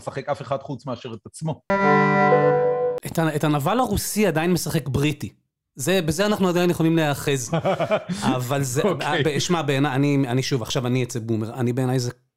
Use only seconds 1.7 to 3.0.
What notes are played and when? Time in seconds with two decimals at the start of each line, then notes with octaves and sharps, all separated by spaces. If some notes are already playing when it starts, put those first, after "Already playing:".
Already playing: G3
1.82 D3
2.18 D3
2.32 B4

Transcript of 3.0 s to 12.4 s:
את את הנבל הרוסי עדיין משחק בריטי. זה, בזה אנחנו עדיין יכולים להיאחז. אבל זה, אוקיי. ב- שמע, בעיניי, אני, אני שוב, עכשיו אני אצא בומר, אני בעיניי זה